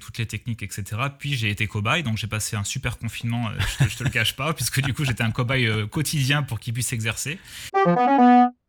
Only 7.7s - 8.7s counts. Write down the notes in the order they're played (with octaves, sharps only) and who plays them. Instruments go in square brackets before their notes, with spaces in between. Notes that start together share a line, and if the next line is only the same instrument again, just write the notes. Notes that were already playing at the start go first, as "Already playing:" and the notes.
[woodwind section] G4
F3
B3
C#4
B3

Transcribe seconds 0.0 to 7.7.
toutes les techniques, etc. Puis j'ai été cobaye, donc j'ai passé un super confinement, euh, je, te, te le cache pas, puisque du coup j'étais un cobaye quotidien pour qu'il puisse exercer.